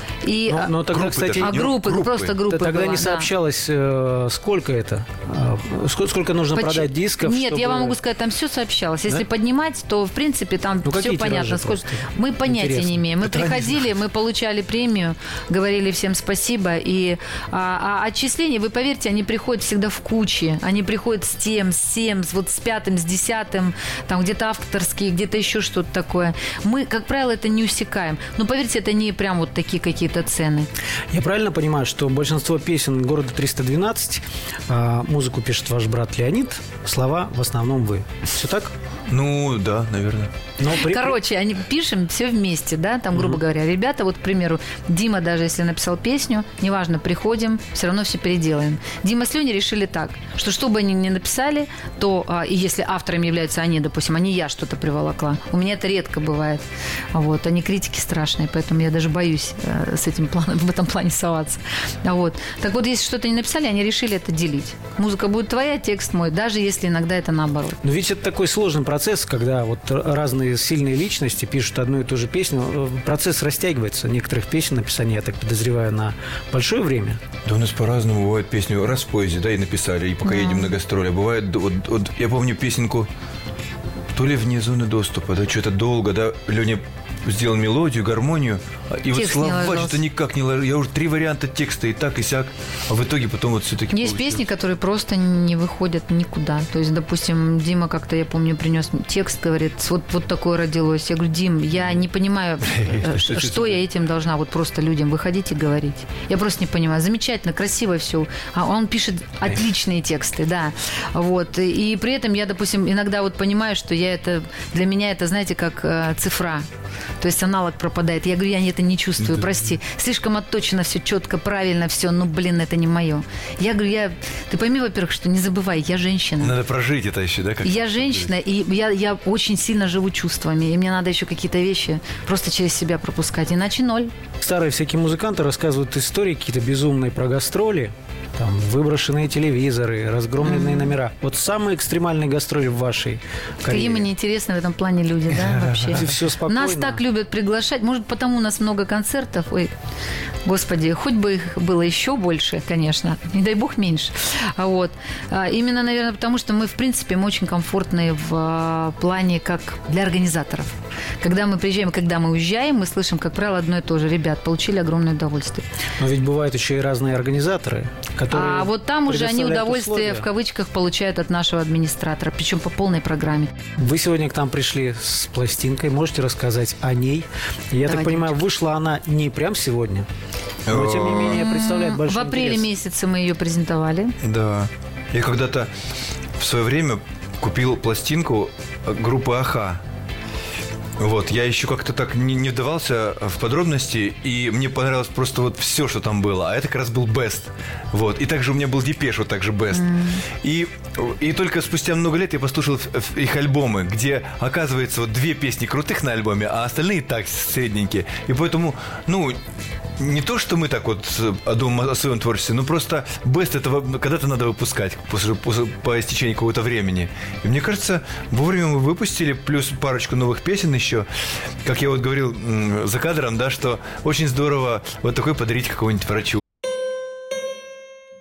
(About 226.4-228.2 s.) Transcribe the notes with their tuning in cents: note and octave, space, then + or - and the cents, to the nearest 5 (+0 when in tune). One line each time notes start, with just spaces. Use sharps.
C5 -20
C5 +30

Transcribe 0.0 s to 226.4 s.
И, Но, а, но тогда, группы кстати, а группы, группы. просто группы тогда была, не да. сообщалось, э, сколько это, э, сколько, нужно Почему? продать дисков. Нет, я чтобы- вам могу сказать, там все сообщалось. Если Да? поднимать, то в принципе там Ну, все понятно. Сколько... Мы понятия Интересно. не имеем. Мы Это приходили, мы получали премию, говорили всем спасибо. И а, а отчисления, вы поверьте, они приходят всегда в куче. Они приходят с тем, с тем, с вот с пятым, с десятым, там где-то авторские, где-то еще что-то такое. Мы, как правило, это не усекаем. Но поверьте, это не прям вот такие какие-то цены. Я правильно понимаю, что большинство песен города 312 а, музыку пишет ваш брат Леонид, слова в основном вы. Все так? Ну, да, наверное. Но при- Короче, они пишем все вместе, да, там, грубо говоря, ребята, вот, к примеру, Дима даже если написал песню, неважно, приходим, все равно все переделаем. Дима с Леней решили так, что что бы они ни написали, то, а, и если авторами являются они, допустим, а не я что-то приволокла, у меня это редко бывает, вот, они критики страшные, поэтому я даже боюсь э, с этим планом, в этом плане соваться, А вот. Так вот, если что-то не написали, они решили это делить. Музыка будет твоя, текст мой, даже если иногда это наоборот. Но ведь это такой сложный процесс, когда вот разные сильные личности пишут одну и ту же песню. Э, Процесс растягивается. Некоторых песен написания, я так подозреваю, на большое время. Да у нас по-разному бывает песню раз в поезде, да, и написали, и пока едем на гастроли. А бывает, вот, вот я помню песенку то ли вне зоны доступа, да, что-то долго, да, Леня сделал мелодию, гармонию, а- и вот Текст не слова что-то никак не ложил. Я уже три варианта текста, и так, и сяк, а в итоге потом вот все-таки Есть песни, которые просто не выходят никуда. То есть, допустим, Дима как-то, я помню, принес текст, говорит, вот, вот такое родилось. Я говорю, Дим, я не понимаю, э, что я этим должна вот просто людям выходить и говорить. Я просто не понимаю. Замечательно, красиво все. А он пишет отличные тексты, да. Вот. И и при этом я, допустим, иногда вот понимаю, что я это, для меня это, знаете, как э, цифра. То есть аналог пропадает. Я говорю, я это не чувствую, прости. Слишком отточено все четко, правильно все. Ну, блин, это не мое. Я говорю, я... Ты пойми, во-первых, что не забывай, я женщина. Надо прожить это еще, да? как Я женщина, и я, я очень сильно живу чувствами, и мне надо еще какие-то вещи просто через себя пропускать, иначе ноль. старые всякие музыканты рассказывают истории какие-то безумные про гастроли. Там выброшенные телевизоры, разгромленные номера. Вот самые экстремальные гастроли в вашей Какие карьере. мы неинтересны в этом плане люди, да, вообще? Все спокойно. Нас так любят приглашать. Может, потому у нас много концертов. Ой, господи, хоть бы их было еще больше, конечно. Не дай бог меньше. А Вот. А, Именно, наверное, потому что мы, в принципе, мы очень комфортные в а, плане как для организаторов. Когда мы приезжаем, когда мы уезжаем, мы слышим, как правило, одно и то же. Ребят, получили огромное удовольствие. Но ведь бывают еще и разные организаторы, которые А вот там уже они удовольствие условия. в кавычках получают от нашего администратора, причем по полной программе. Вы сегодня к нам пришли с пластинкой. Можете рассказать о ней? Я так Давайте. понимаю, вышла она не прям сегодня, но тем не менее представляет большой в апреле интерес. месяце мы ее презентовали. Да. Я когда-то в свое время купил пластинку группы Аха. Вот, я еще как-то так не, не вдавался в подробности, и мне понравилось просто вот все, что там было. А это как раз был Best. Вот. И также у меня был Депеш, вот также Best. И, и только спустя много лет я послушал их альбомы, где, оказывается, вот две песни крутых на альбоме, а остальные так средненькие. И поэтому, ну, не то, что мы так вот э, думаем о своем творчестве, но просто Best это во- когда-то надо выпускать после, после- по истечении какого-то времени. И мне кажется, вовремя мы выпустили, плюс парочку новых песен еще. Как я вот говорил за кадром, да, что очень здорово вот такой подарить какому-нибудь врачу.